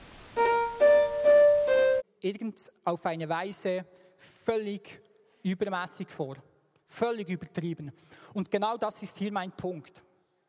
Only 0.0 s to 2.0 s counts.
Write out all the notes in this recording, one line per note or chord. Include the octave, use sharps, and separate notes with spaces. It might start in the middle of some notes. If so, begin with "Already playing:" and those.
A#4
D5
D5
C5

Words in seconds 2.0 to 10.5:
irgend auf eine Weise völlig übermäßig vor, völlig übertrieben. Und genau das ist hier mein Punkt.